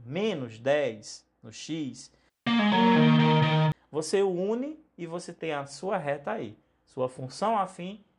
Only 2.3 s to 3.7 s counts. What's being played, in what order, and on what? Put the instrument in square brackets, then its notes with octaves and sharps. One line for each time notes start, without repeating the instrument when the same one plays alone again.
[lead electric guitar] A#3
G#3
[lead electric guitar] F#3 [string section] A#3
[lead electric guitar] D#3
D#3
D#3